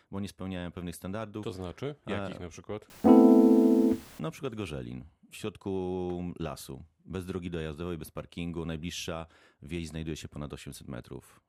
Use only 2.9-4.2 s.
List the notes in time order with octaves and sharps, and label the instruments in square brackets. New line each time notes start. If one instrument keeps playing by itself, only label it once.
[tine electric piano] A3 B3 C4 E4 A4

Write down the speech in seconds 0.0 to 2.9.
bo nie spełniają pewnych standardów. To znaczy? Jakich na przykład?